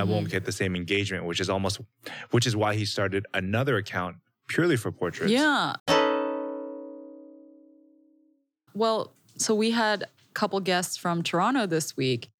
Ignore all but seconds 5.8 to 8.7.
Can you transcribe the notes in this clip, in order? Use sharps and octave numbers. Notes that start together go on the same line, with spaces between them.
C#4 D#4 A4 B4